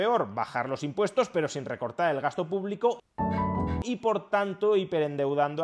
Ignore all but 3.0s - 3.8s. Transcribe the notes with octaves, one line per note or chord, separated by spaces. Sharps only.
F#2 D3 F#3 A3 D4 A5
B5
E1 E2 D3 B5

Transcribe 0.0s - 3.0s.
peor, bajar los impuestos pero sin recortar el gasto público